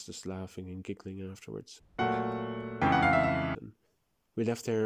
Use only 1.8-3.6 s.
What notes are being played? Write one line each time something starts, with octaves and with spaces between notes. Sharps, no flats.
A#2 F#3 A3 F#5
F2 C#3 E3 G#3 G5
F#5
F5
E5
E5